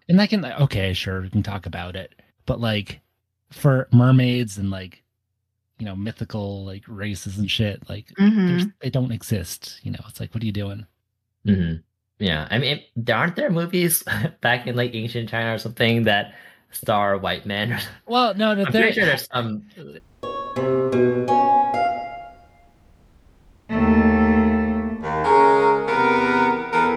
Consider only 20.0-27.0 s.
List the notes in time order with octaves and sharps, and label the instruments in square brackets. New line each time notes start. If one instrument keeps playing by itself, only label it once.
[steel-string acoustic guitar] C#5
C3
B2
C#4
F5
[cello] D#2 A3
[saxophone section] D#2
C#3 G#3 C#4 A#4
E2 C3 B3 A#4
E2 E3 B3 A4 A#4